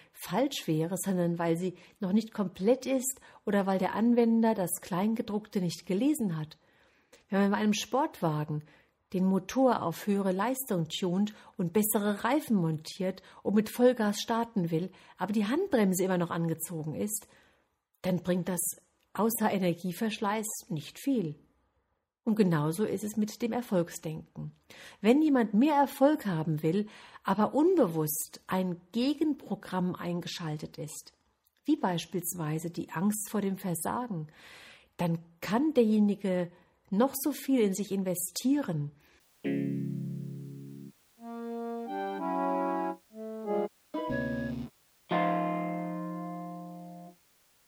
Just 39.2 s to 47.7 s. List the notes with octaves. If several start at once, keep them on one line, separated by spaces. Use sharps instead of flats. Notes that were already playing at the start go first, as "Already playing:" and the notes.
C#3 F3 G#3
A#3
G3 D4 G5
F#3 C#4 E4
A3
F3 G3 G#3 G#4
D#4 E4 B4 B5
D2 C3 A#3 C4 C#5
F3 D#4 F4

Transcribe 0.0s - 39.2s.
falsch wäre, sondern weil sie noch nicht komplett ist oder weil der Anwender das Kleingedruckte nicht gelesen hat. Wenn man bei einem Sportwagen den Motor auf höhere Leistung tunt und bessere Reifen montiert und mit Vollgas starten will, aber die Handbremse immer noch angezogen ist, dann bringt das außer Energieverschleiß nicht viel. Und genauso ist es mit dem Erfolgsdenken. Wenn jemand mehr Erfolg haben will, aber unbewusst ein Gegenprogramm eingeschaltet ist, wie beispielsweise die Angst vor dem Versagen, dann kann derjenige noch so viel in sich investieren,